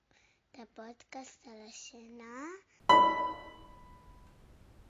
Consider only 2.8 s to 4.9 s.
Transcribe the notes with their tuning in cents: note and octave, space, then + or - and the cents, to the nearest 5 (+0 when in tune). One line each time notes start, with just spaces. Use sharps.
B5 +5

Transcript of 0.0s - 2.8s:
את הפודקאסט על השינה.